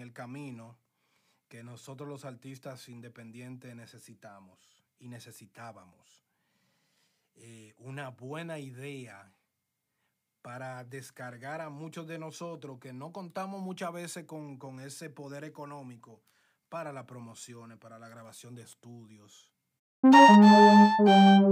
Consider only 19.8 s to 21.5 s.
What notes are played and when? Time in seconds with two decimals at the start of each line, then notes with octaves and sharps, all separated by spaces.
20.03 C4
20.13 C#4 A#5
20.28 G#3
20.44 A5
20.99 G#3
21.07 G3 G5